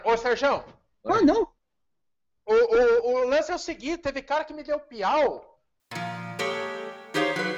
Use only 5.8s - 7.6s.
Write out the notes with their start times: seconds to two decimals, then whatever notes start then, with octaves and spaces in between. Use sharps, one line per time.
5.91 A#2 F3
6.39 G#3 A#3 G4 A4 C#5
7.14 D#4 G4 G#4 C5 C#5 F5
7.36 F#3 B4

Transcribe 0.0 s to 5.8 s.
Ô, Sérgio! Ah, não! O, o, o lance é o seguinte, teve cara que me deu piau,